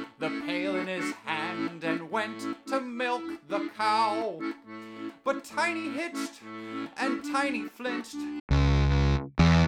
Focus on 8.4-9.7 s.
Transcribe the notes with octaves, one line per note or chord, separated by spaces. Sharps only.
C#2
E2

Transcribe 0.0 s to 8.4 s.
the pail in his hand and went to milk the cow. But Tiny hitched, and Tiny flinched,